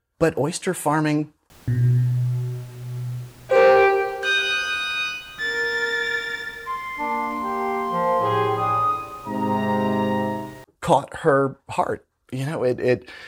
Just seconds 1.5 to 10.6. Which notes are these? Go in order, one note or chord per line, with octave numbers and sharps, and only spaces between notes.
B2
G4 A#4 C5
D#6 F#6 G6
A#4 A6
C6
A#3 D4
G4
F3
A2 G4 G#4
A1 D4 D#6
G#2 C3 A#5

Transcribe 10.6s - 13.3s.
caught her heart you know, it, it